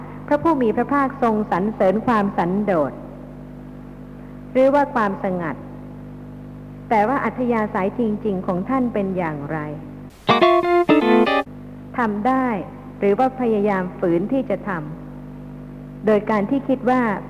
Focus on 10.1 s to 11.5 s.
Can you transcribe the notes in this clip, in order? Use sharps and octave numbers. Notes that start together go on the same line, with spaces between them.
G#3 A#3 F#4 D6
F4 E5 F5 C#6
F4 F5
D4 D#4 A4
A3 B3 F4 A4
C#4 G4 G#4 D5 D#5